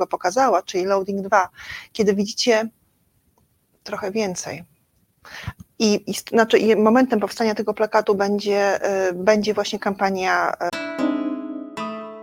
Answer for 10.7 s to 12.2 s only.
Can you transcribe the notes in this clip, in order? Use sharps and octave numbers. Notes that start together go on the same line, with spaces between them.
D4 E4
G#3 C4 D4 D#4
A3 B5 D#6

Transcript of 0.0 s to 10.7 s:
go pokazała, czyli Loading 2, kiedy widzicie trochę więcej. I, i, znaczy, momentem powstania tego plakatu będzie, y, będzie właśnie kampania,